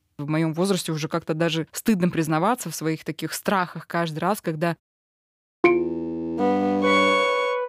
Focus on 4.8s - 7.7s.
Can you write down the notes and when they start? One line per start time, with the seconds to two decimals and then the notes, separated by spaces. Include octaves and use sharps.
5.64 E2 F4 C#7 D7
6.39 G2 B3
6.83 B4 C#5 C#6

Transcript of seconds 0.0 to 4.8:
В моем возрасте уже как-то даже стыдно признаваться в своих таких страхах каждый раз, когда